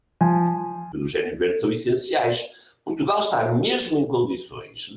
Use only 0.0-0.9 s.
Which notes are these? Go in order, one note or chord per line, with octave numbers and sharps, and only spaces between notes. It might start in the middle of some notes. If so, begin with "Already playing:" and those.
F3 G#5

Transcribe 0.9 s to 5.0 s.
o hidrogênio verde são essenciais. Portugal está mesmo em condições,